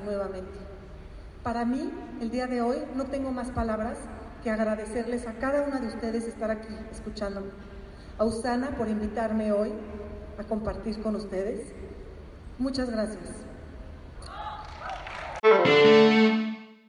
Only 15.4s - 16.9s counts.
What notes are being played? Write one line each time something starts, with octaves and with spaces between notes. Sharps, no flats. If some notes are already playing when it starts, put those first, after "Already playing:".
A3
G3
F3
D3 D4
A3